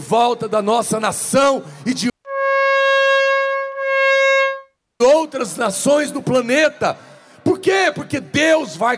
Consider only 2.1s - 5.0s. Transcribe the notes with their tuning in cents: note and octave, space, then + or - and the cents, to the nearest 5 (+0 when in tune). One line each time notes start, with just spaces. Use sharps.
C#5 -30
C#5 -40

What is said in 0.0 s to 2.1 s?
volta da nossa nação e de